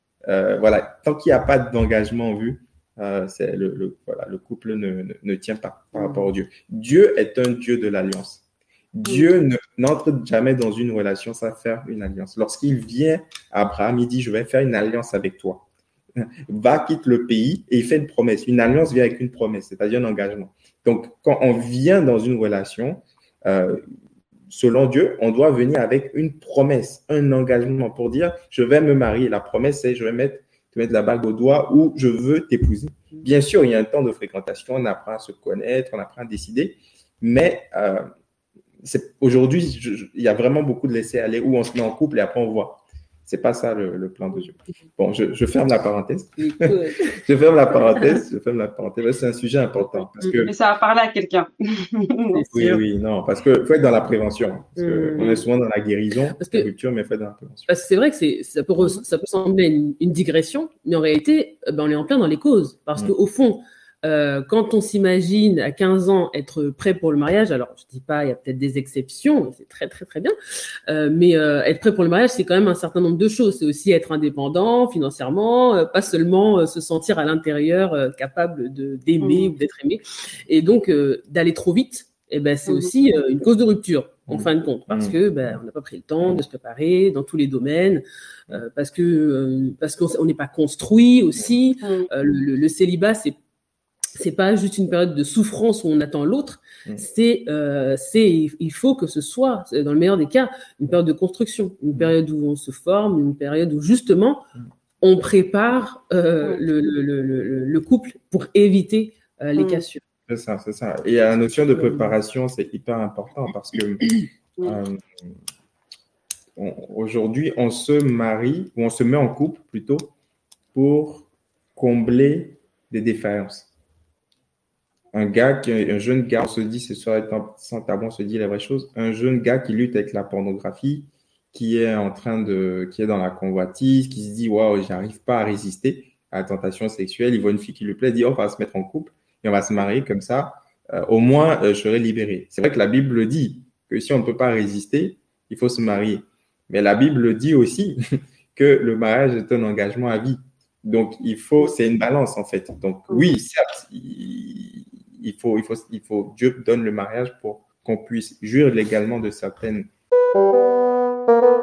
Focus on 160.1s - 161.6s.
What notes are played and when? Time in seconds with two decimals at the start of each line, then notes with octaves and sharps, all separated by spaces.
160.12 B4
160.34 G3
160.53 B3
161.28 A#3
161.42 B3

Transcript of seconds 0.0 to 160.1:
euh, voilà, tant qu'il n'y a pas d'engagement en vue, euh, c'est le, le, voilà, le couple ne, ne, ne, tient pas par rapport au Dieu. Dieu est un Dieu de l'alliance. Dieu n'entre jamais dans une relation sans faire une alliance. Lorsqu'il vient à Abraham, il dit, je vais faire une alliance avec toi. Va, quitte le pays et il fait une promesse. Une alliance vient avec une promesse, c'est-à-dire un engagement. Donc, quand on vient dans une relation, euh, selon Dieu, on doit venir avec une promesse, un engagement pour dire, je vais me marier. La promesse, c'est, je vais mettre, te mettre la bague au doigt ou je veux t'épouser. Bien sûr, il y a un temps de fréquentation, on apprend à se connaître, on apprend à décider, mais euh, aujourd'hui, il y a vraiment beaucoup de laisser aller où on se met en couple et après on voit. C'est pas ça le, plan de Dieu. Bon, je, ferme la parenthèse. je ferme la parenthèse. Je ferme la parenthèse. C'est un sujet important parce que. Mais ça va parler à quelqu'un. oui, oui, non, parce que faut être dans la prévention. Parce que mm. on est souvent dans la guérison, parce que, la rupture, mais faut être dans la prévention. Parce que c'est vrai que c'est, ça peut, ça peut sembler une, digression, mais en réalité, euh, ben, on est en plein dans les causes. Parce mm. qu'au fond, euh, quand on s'imagine à 15 ans être prêt pour le mariage, alors je dis pas, il y a peut-être des exceptions, c'est très très très bien, euh, mais euh, être prêt pour le mariage, c'est quand même un certain nombre de choses. C'est aussi être indépendant financièrement, pas seulement se sentir à l'intérieur capable de d'aimer mmh. ou d'être aimé, et donc d'aller trop vite. Eh ben, c'est mmh. aussi une cause de rupture en mmh. fin de compte, parce que ben, on n'a pas pris le temps de se préparer dans tous les domaines, parce que parce qu'on n'est pas construit aussi. le, le, célibat, c'est c'est pas juste une période de souffrance où on attend l'autre, mm. c'est euh, c'est il faut que ce soit dans le meilleur des cas une période de construction, une mm. période où on se forme, une période où justement mm. on prépare euh, le, le, le, le, couple pour éviter euh, les cassures. C'est ça, c'est ça. Et la notion de préparation, c'est hyper important parce que euh, aujourd'hui, on se marie ou on se met en couple plutôt pour combler des défaillances un gars, qui, un jeune gars, on se dit, c'est sur sans tabou, on se dit la vraie chose, un jeune gars qui lutte avec la pornographie, qui est en train de, qui est dans la convoitise, qui se dit, waouh, j'arrive pas à résister à la tentation sexuelle, il voit une fille qui lui plaît, il dit, oh, on va se mettre en couple et on va se marier comme ça, euh, au moins, euh, je serai libéré. C'est vrai que la Bible dit que si on ne peut pas résister, il faut se marier. Mais la Bible dit aussi que le mariage est un engagement à vie. Donc, il faut, c'est une balance en fait. Donc, oui, certes, il faut, il faut, il faut, Dieu donne le mariage pour qu'on puisse jurer légalement de certaines,